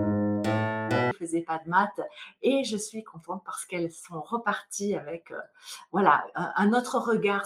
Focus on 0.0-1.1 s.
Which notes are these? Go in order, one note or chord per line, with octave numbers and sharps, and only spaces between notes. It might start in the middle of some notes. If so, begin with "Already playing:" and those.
Already playing: G#2
A2
B2